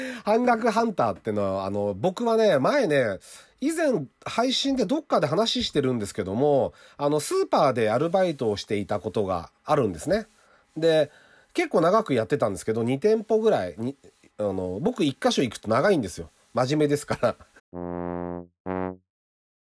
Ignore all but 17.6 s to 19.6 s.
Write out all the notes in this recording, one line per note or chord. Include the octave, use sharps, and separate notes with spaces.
F2
F#2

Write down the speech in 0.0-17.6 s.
半額ハンターってのは、あの、僕はね、前ね、以前配信でどっかで話してるんですけども、あの、スーパーでアルバイトをしていたことがあるんですね。で、結構長くやってたんですけど、2店舗ぐらい、あの、僕1箇所行くと長いんですよ。真面目ですから。